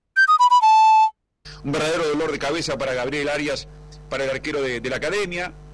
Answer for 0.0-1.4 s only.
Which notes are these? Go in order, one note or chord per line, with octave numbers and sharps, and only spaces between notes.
G6
D#6
B5
B5
A5